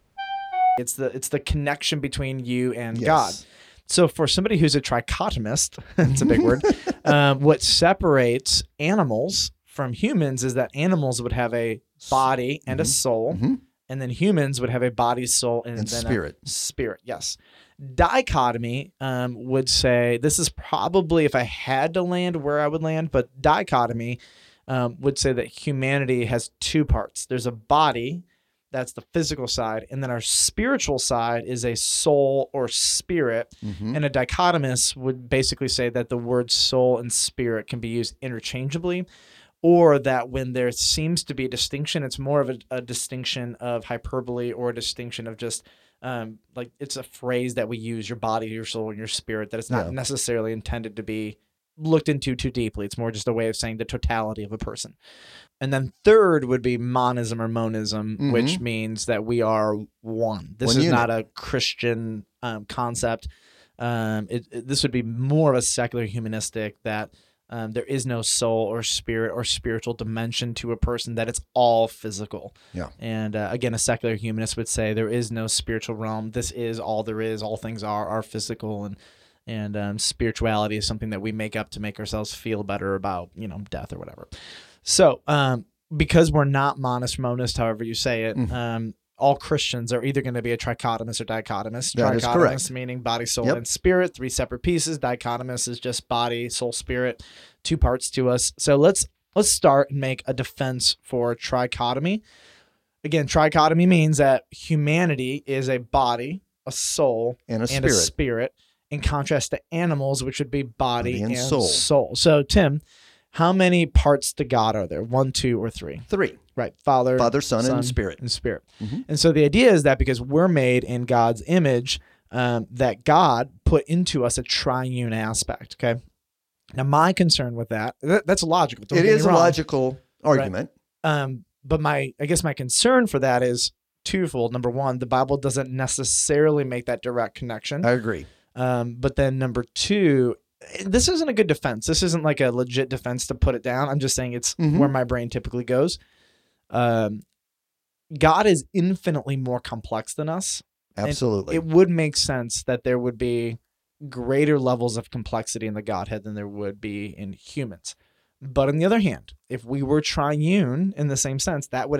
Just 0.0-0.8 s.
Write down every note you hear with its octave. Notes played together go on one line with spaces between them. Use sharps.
G5
F#5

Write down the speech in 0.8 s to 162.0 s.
It's the it's the connection between you and yes. God. So for somebody who's a trichotomist, it's a big word. Um, what separates animals from humans is that animals would have a body and mm-hmm. a soul. Mm-hmm and then humans would have a body, soul, and, and spirit. spirit, yes. Dichotomy um, would say this is probably if I had to land where I would land, but dichotomy um, would say that humanity has two parts. There's a body, that's the physical side, and then our spiritual side is a soul or spirit. Mm-hmm. And a dichotomist would basically say that the words soul and spirit can be used interchangeably or that when there seems to be a distinction, it's more of a, a distinction of hyperbole or a distinction of just um, like it's a phrase that we use your body, your soul, and your spirit that it's not yeah. necessarily intended to be looked into too deeply. It's more just a way of saying the totality of a person. And then third would be monism or monism, mm-hmm. which means that we are one. This one is unit. not a Christian um, concept. Um, it, it, this would be more of a secular humanistic that um, there is no soul or spirit or spiritual dimension to a person that it's all physical. Yeah. And uh, again a secular humanist would say there is no spiritual realm. This is all there is. All things are are physical and and um, spirituality is something that we make up to make ourselves feel better about you know death or whatever. So um, because we're not monist monist however you say it mm. All Christians are either going to be a trichotomist or dichotomist. That trichotomist correct. meaning body, soul, yep. and spirit, three separate pieces. Dichotomist is just body, soul, spirit, two parts to us. So let's let's start and make a defense for trichotomy. Again, trichotomy means that humanity is a body, a soul, and a, and spirit. a spirit. In contrast to animals, which would be body, body and, and soul. soul. So, Tim, how many parts to God are there? One, two, or three? Three. Right. Father, Father, Son, Son and Spirit. And Spirit. Mm-hmm. And so the idea is that because we're made in God's image, um, that God put into us a triune aspect. Okay. Now, my concern with that, that that's logical. Don't it is a logical argument. Right? Um, but my, I guess my concern for that is twofold. Number one, the Bible doesn't necessarily make that direct connection. I agree. Um, but then number two, this isn't a good defense. This isn't like a legit defense to put it down. I'm just saying it's mm-hmm. where my brain typically goes. Um, God is infinitely more complex than us. Absolutely. It would make sense that there would be greater levels of complexity in the Godhead than there would be in humans. But on the other hand, if we were triune in the same sense, that would